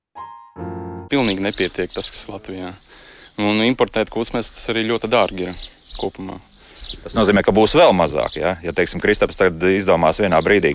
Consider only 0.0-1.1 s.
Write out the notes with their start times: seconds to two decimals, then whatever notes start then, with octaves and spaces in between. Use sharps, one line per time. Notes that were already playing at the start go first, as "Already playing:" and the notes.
0.15 G#5 A#5 C6
0.56 F#2 A2 F3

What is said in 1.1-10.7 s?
pilnīgi nepietiek, tas, kas ir Latvijā. Un importēt kūtsmēslus arī ļoti dārgi ir kopumā. Tas nozīmē, ka būs vēl mazāk. Ja, ja teiksim, Kristaps tagad izdomās vienā brīdī,